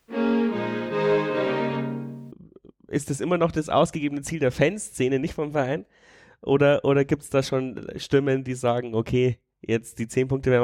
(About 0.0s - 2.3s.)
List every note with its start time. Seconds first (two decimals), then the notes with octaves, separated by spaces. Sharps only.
0.11 A#3 C#4 G#4
0.52 A#2 F3 G#3 D#4 G#4
0.92 D#3 G#3 D#4 G#4 C5
1.32 C#3 G3 A#3 D#4